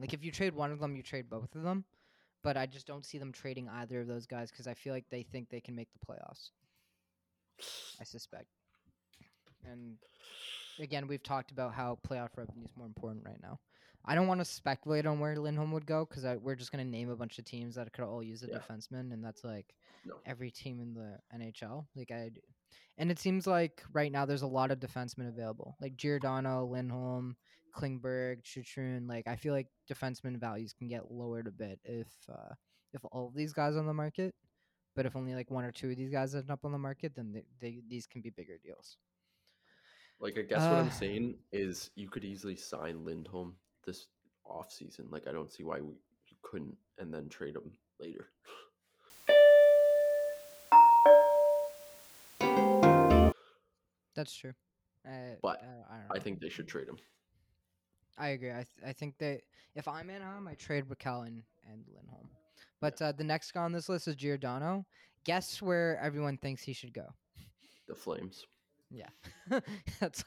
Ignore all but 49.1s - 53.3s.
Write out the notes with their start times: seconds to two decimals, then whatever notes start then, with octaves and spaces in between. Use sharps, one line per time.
49.29 D5
50.72 A#5
51.06 D5
52.41 A#3 B3 C#4 G4
52.56 G#3 C5
52.83 F#2 D#3 F4
53.10 D#2 G3 A3 A4 D5 D#5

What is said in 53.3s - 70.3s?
That's true. Uh, But uh, I. I think they should trade him. I agree. I th- I think that if I'm Anaheim, I trade Rakell and, and Lindholm. But uh, the next guy on this list is Giordano. Guess where everyone thinks he should go? The Flames. Yeah, that's